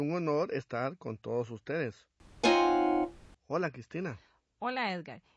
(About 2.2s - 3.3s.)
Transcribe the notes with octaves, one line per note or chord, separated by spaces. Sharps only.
C4 D#4 F4 C#5 F#5 G#5